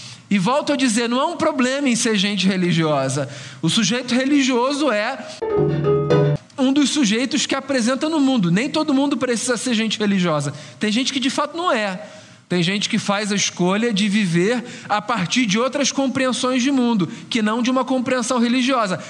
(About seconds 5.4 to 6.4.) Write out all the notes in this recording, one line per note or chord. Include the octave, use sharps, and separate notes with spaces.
A4
G#4
E2 D3 F#3 F#4
G#4
D3 G#4 B4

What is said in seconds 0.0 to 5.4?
E volto a dizer, não é um problema em ser gente religiosa. O sujeito religioso é